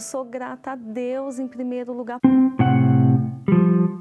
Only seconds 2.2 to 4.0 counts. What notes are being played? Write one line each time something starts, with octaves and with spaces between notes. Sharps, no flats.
C4
A2 C3 F#5
F3 G3